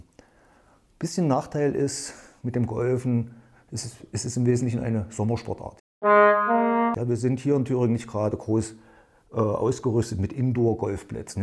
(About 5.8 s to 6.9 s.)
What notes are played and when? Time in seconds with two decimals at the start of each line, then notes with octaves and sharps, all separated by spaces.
6.03 G#3
6.48 A#3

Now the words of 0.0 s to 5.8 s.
Ein bisschen Nachteil ist mit dem Golfen, es ist, es ist im Wesentlichen eine Sommersportart.